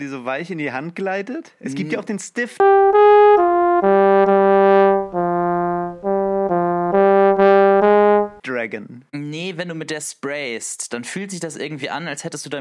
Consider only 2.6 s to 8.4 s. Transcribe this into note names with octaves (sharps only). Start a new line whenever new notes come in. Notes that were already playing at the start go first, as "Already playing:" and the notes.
Already playing: G4
G#4
F4
G3
G3
F3
G3
F3
G3
G3
G#3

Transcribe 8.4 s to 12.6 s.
Dragon. Nee, wenn du mit der sprayst, dann fühlt sich das irgendwie an, als hättest du da